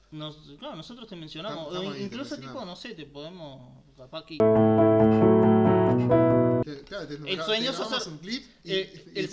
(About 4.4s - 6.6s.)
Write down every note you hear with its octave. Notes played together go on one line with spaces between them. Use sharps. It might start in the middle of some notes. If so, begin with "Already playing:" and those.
Already playing: A2 A3 E4
A2
A3 E4
A2
F#3 A3 E4
A2
F#3 A3 E4
B2
B3 E4
B2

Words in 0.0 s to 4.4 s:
Nos, claro, nosotros te mencionamos, te incluso tipo, no sé, te podemos, capaz que...